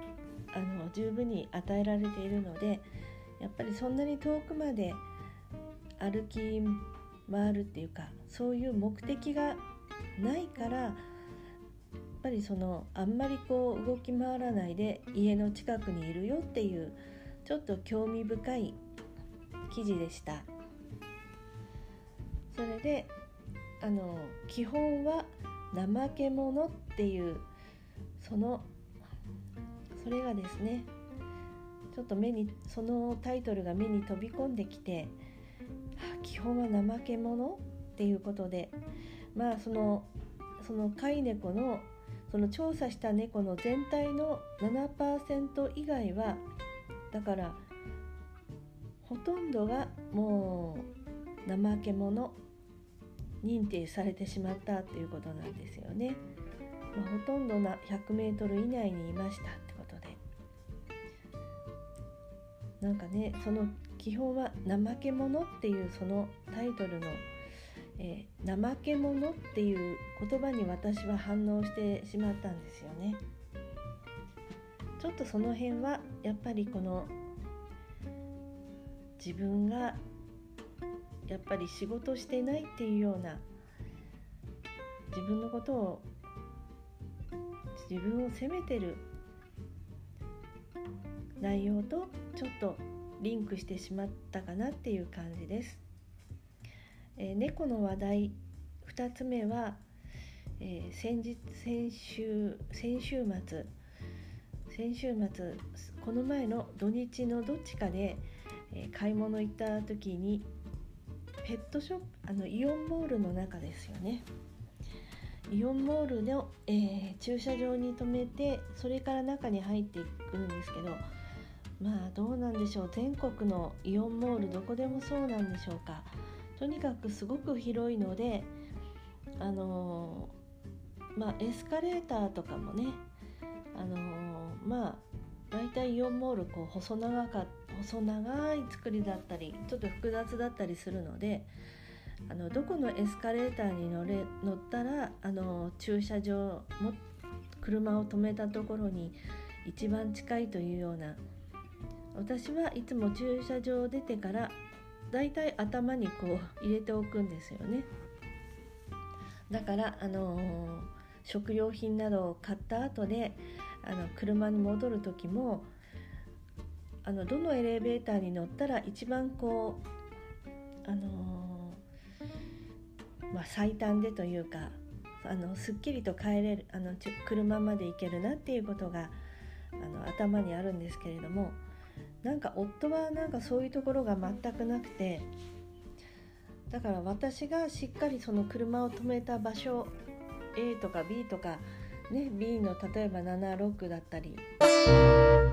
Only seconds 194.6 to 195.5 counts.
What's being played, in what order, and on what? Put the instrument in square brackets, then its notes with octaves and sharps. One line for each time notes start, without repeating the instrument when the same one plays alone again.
[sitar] D4 E4
[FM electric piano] B1 C3 [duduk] A#4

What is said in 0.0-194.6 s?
あの十分に与えられているのでやっぱりそんなに遠くまで歩き回るっていうかそういう目的がないからぱりそのあんまりこう動き回らないで家の近くにいるよっていうちょっと興味深い記事でした。それであの基本は怠け者っていうそのそれがですねちょっと目にそのタイトルが目に飛び込んできて基本は怠け者っていうことでまあそのその飼い猫の その調査した猫の全体の7%以外は だからほとんどがもう怠け者認定されてしまったっていうことなんですよね。まあ、ほとんどな 100m 以内にいましたってことで なんかねその基本は「怠け者」っていうそのタイトルのえー、怠け者っていう言葉に私は反応してしまったんですよね。ちょっとその辺はやっぱりこの自分がやっぱり仕事してないっていうような自分のことを自分を責めてる内容とちょっとリンクしてしまったかなっていう感じです。えー、猫の話題 2つ目は、えー、先日先週先週末先週末この前の土日のどっちかで、え、買い物行った時にペットショップあのイオンモールの中ですよね。イオンモールの、えー、駐車場に停めてそれから中に入っていくんですけどまあどうなんでしょう。全国のイオンモールどこでもそうなんでしょうか。とにかくすごく広いのであの、まあエスカレーターとかもねあの、まあ大体イオンモールこう細長か細長い作りだったりちょっと複雑だったりするのであのどこのエスカレーターに乗れ乗ったらあの駐車場も車を止めたところに一番近いというような私はいつも駐車場を出てからだいたい頭にこう入れておくんですよね。だからあのー、食料品などを買った後であの車に戻る時もあのどのエレベーターに乗ったら一番こうあのー、まあ、最短でというかあのすっきりと帰れるあの車まで行けるなっていうことがあの頭にあるんですけれどもなんか夫はなんかそういうところが全くなくてだから私がしっかりその車を止めた場所 A とか B とか、ね、B の例えば76だったり